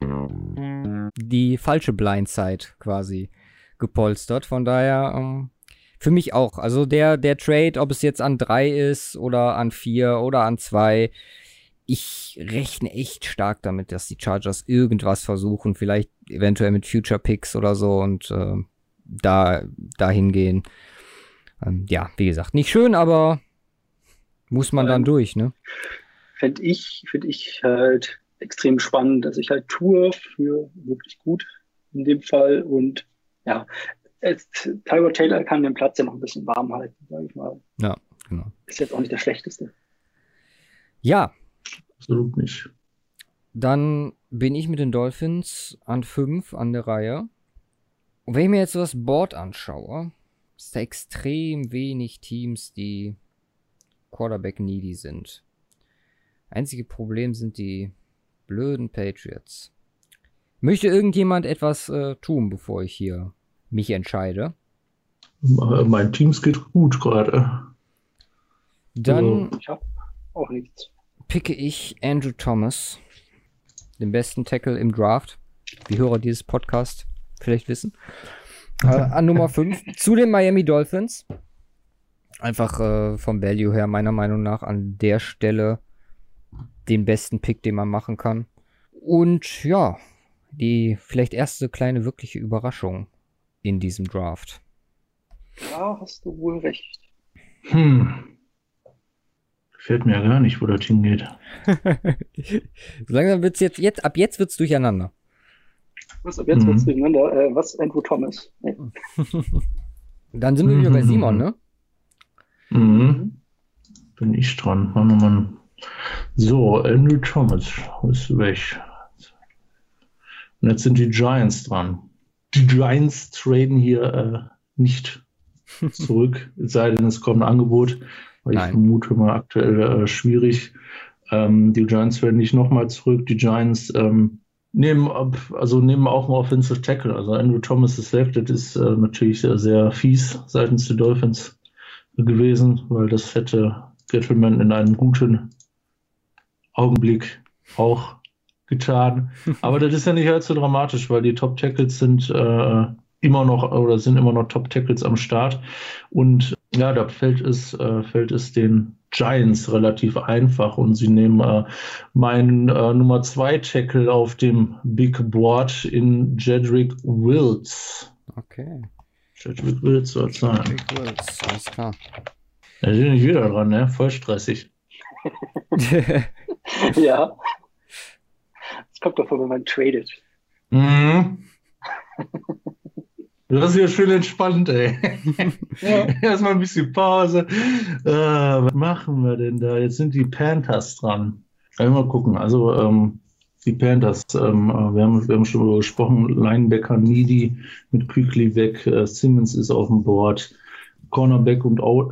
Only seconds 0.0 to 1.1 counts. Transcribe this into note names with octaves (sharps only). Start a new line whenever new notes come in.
C#2
F1
C#3
G#2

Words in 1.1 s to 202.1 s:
die falsche Blindside quasi gepolstert. Von daher ähm, für mich auch. Also der, der Trade, ob es jetzt an drei ist oder an vier oder an zwei, ich rechne echt stark damit, dass die Chargers irgendwas versuchen, vielleicht eventuell mit Future Picks oder so und äh, da dahin gehen. Ähm, ja, wie gesagt, nicht schön, aber muss man dann durch, ne? Fände ich, finde ich halt extrem spannend, dass ich halt tue für wirklich gut in dem Fall und ja, jetzt, Tyler Taylor kann den Platz ja noch ein bisschen warm halten, sage ich mal. Ja, genau. Ist jetzt auch nicht der schlechteste. Ja. Absolut nicht. Dann bin ich mit den Dolphins an fünf an der Reihe. Und wenn ich mir jetzt so das Board anschaue, ist da extrem wenig Teams, die Quarterback needy sind. Einzige Problem sind die blöden Patriots. Möchte irgendjemand etwas äh, tun, bevor ich hier mich entscheide? Mein Teams geht gut gerade. Dann ich habe auch nichts. picke ich Andrew Thomas, den besten Tackle im Draft, wie Hörer dieses Podcasts vielleicht wissen. Äh, an Nummer 5 zu den Miami Dolphins. Einfach äh, vom Value her meiner Meinung nach an der Stelle den besten Pick, den man machen kann. Und ja, die vielleicht erste kleine wirkliche Überraschung in diesem Draft. Da hast du wohl recht. Hm. Fällt mir ja gar nicht, wo das hingeht. so langsam wird's jetzt, jetzt, ab jetzt wird's durcheinander. Was, ab jetzt Mhm. wird's durcheinander. Äh, was, Andrew Thomas? Nee. Dann sind wir wieder bei Simon, ne? Mhm. Bin ich dran. Mann, oh Mann. So, Andrew Thomas ist weg. Und jetzt sind die Giants dran. Die Giants traden hier äh, nicht zurück, es sei denn, es kommt ein Angebot, weil ich vermute mal aktuell äh, schwierig. Ähm, die Giants werden nicht nochmal zurück. Die Giants ähm, nehmen also nehmen auch einen Offensive Tackle. Also Andrew Thomas ist weg. Das ist äh, natürlich sehr, sehr fies seitens der Dolphins gewesen, weil das hätte Gettleman in einem guten Augenblick auch getan. Aber das ist ja nicht allzu dramatisch, weil die Top Tackles sind äh, immer noch oder sind immer noch Top Tackles am Start. Und ja, da fällt es, äh, fällt es den Giants relativ einfach und sie nehmen äh, meinen äh, Nummer 2 Tackle auf dem Big Board in Jedrick Wills. Okay. Jedrick Wills soll es sein. Big Wills, alles klar. Da bin ich wieder dran, ne? Voll stressig. ja. Das kommt davon, wenn man tradet. Mhm. Du hast ja schön entspannt, ey. Ja. Erstmal ein bisschen Pause. Äh, was machen wir denn da? Jetzt sind die Panthers dran. Ja, mal gucken. Also, ähm, die Panthers, ähm, äh, wir, haben, wir haben schon darüber gesprochen. Linebacker Needy mit Quickly weg. Äh, Simmons ist auf dem Board. Cornerback und o